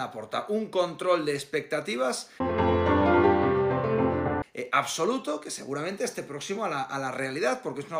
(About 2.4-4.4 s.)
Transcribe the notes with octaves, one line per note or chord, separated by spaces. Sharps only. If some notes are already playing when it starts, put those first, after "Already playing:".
Already playing: F2 C4
A3
F2
C4
G2 D4
F4
G2
G4
C3 G3
C3 C4
A3
F2 C4
D4
D3 D4